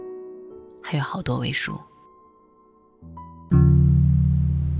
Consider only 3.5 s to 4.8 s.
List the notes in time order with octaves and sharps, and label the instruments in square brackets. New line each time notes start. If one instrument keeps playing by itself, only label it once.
[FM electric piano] D#2 C#3 F3